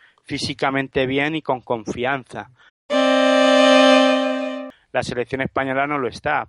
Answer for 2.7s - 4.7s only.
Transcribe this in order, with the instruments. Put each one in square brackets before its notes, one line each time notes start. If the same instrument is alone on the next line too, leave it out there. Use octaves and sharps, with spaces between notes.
[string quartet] C4 D5 D#5